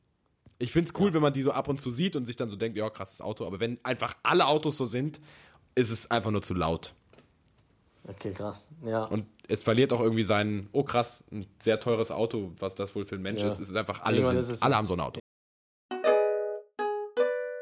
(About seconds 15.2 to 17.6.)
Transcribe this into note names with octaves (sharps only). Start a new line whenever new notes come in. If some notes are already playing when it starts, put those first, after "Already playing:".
F#4
G#4 B4 D5 D#5
G#4
B4 D5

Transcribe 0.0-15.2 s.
Ich find's cool, wenn man die so ab und zu sieht und sich dann so denkt, ja, krasses Auto. Aber wenn einfach alle Autos so sind, ist es einfach nur zu laut. Okay, krass. Ja. Und es verliert auch irgendwie seinen, oh krass, ein sehr teures Auto, was das wohl für ein Mensch Ja. ist. Es ist einfach, alle, sind, ist es- alle haben so ein Auto.